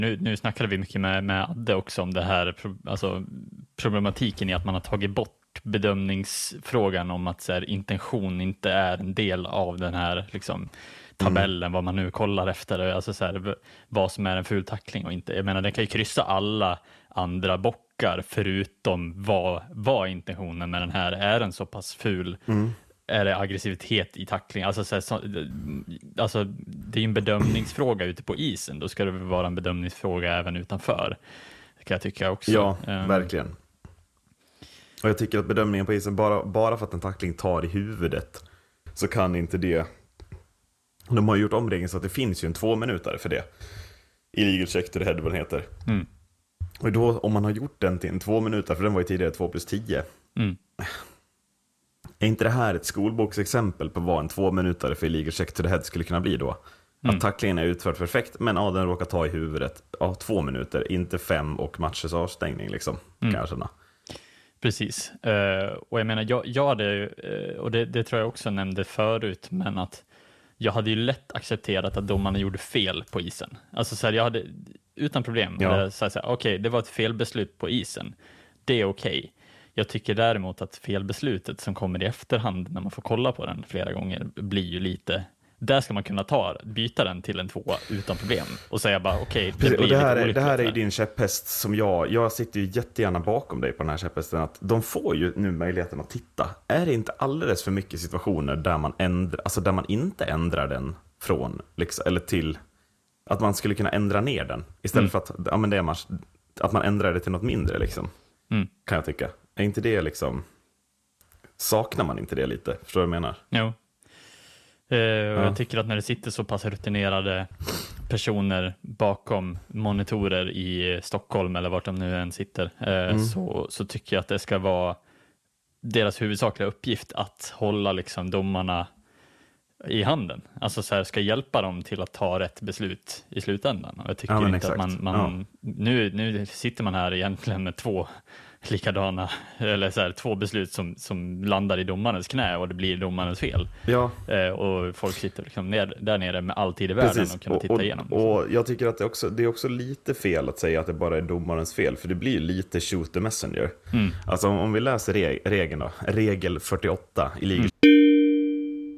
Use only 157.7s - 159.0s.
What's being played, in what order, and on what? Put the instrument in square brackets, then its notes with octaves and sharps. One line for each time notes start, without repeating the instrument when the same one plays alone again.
[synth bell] D4 A#4 D7 G7